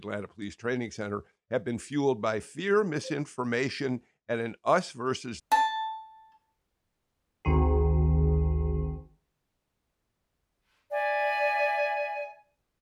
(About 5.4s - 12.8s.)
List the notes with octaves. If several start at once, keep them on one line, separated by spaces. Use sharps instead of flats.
A5
G#1 D2 D#3 G#4
D5 E5 G#5